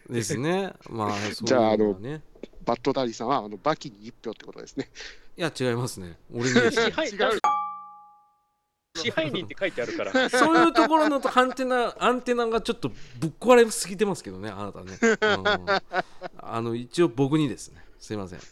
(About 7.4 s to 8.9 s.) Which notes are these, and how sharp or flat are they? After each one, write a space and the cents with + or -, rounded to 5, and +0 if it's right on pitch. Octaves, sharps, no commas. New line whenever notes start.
G#5 +0 D6 +0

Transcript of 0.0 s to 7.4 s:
ですね。まあ、 そうじゃあいうの。バットダディさんはあのバキに1票ってことですね。いや、違いますね。俺に支配 違うの？